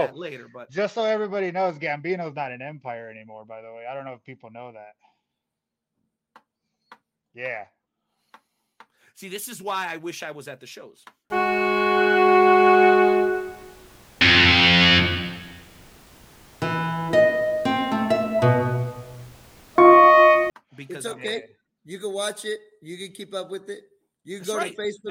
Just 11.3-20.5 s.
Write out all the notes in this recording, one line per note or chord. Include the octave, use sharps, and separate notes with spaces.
G#3 F#4
F2
E3
D#5
C4
A3
E5
B2
F4 D#5 C#6